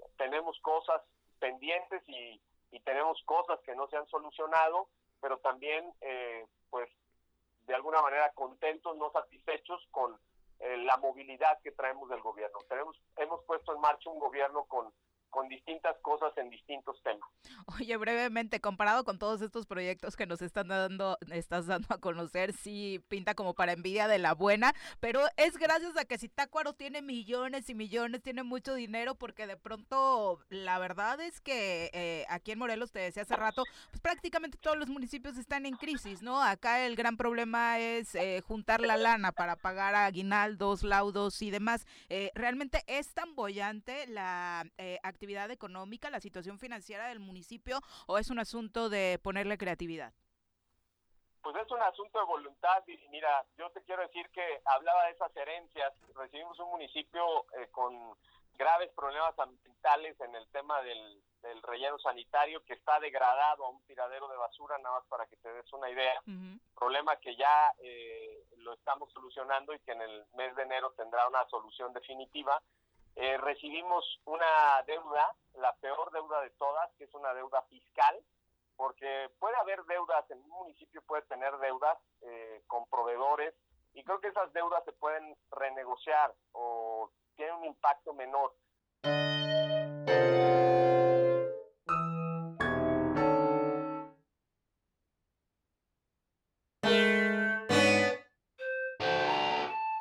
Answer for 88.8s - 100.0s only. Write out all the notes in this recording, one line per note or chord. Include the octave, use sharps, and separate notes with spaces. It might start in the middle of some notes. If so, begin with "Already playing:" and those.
D3 D#5
C3 C#4 F4 A4 A#4 C5 D#5 F#5
E3 D#6 E6
E1 C3 D#4 E5 C#6 G#6
D3 D#3 C#4 A4
G#3 A3 A#4
G#2 B3 C#4 D4
C5
F#4 A4 C5
A#5
A5